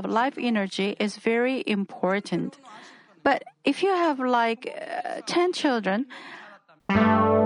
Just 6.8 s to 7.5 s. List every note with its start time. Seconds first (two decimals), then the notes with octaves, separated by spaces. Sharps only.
6.89 G3
6.95 G2 A3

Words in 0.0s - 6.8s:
life energy is very important. But if you have like uh, 10 children,